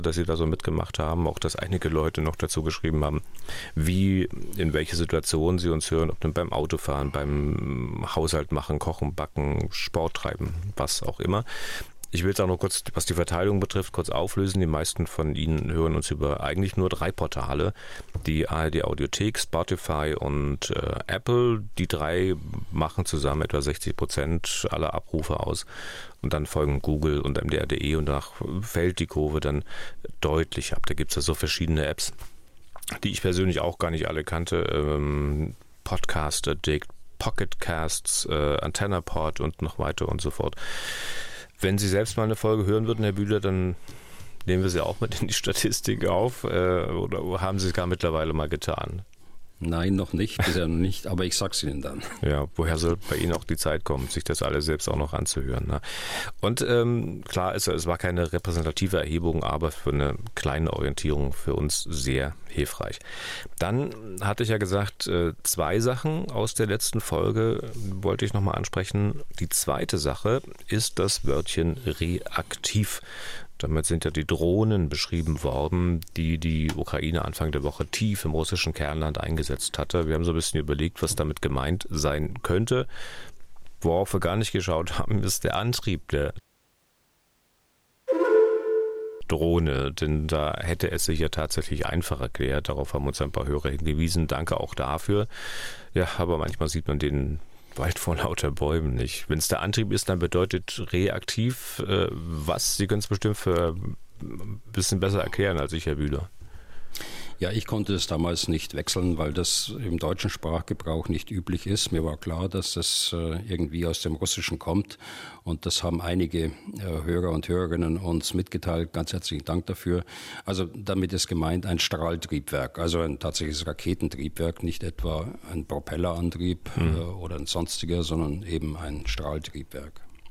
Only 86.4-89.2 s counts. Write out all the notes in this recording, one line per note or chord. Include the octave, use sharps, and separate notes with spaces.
C5
E4
F4
B4
A4